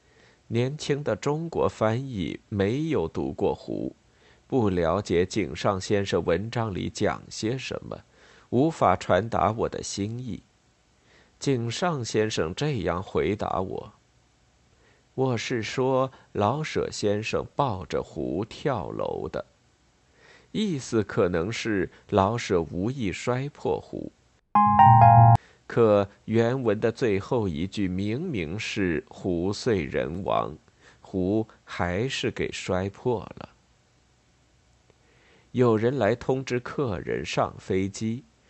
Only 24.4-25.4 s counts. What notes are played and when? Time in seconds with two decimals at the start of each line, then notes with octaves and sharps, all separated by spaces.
24.55 G#3 G#5 C6
24.79 G5 A#5
24.86 A#2
25.01 F5 G#5
25.17 A#2